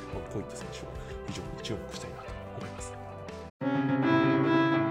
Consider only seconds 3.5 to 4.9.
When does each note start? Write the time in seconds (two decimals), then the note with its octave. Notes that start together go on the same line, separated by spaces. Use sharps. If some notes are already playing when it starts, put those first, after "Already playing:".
3.61 C3 C#4
3.75 C#3
3.89 C3
4.02 A2 E4
4.13 C3
4.23 C#3
4.33 C#3
4.44 D#3 E4
4.54 C#3
4.74 A2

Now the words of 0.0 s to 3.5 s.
まあ、こういった選手は非常に注目したいなと思います。